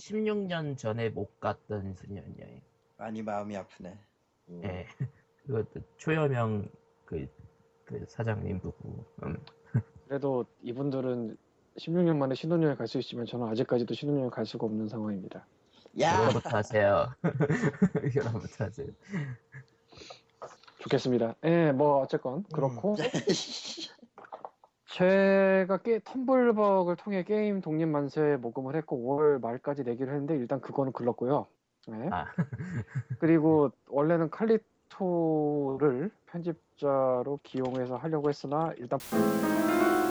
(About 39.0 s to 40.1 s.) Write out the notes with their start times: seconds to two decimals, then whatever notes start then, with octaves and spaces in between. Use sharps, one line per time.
39.12 A2 E3 G#3 C4
39.43 D#4
39.55 E4
39.68 F4
39.80 E4 F#4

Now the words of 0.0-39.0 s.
16년 전에 못 갔던 수년여행. 많이 마음이 아프네. 음. 예. 그것도 초여명 그, 그 사장님 부부. 음. 그래도 이분들은 16년 만에 신혼여행 갈수 있지만 저는 아직까지도 신혼여행 갈 수가 없는 상황입니다. 야! 결혼부터 하세요. 결혼부터 하세요. 좋겠습니다. 예, 뭐 어쨌건 그렇고 음. 제가 게, 텀블벅을 통해 게임 독립 만세 모금을 했고 5월 말까지 내기로 했는데 일단 그거는 글렀고요. 네. 아. 그리고 원래는 칼리 토를 편집자로 기용해서 하려고 했으나 일단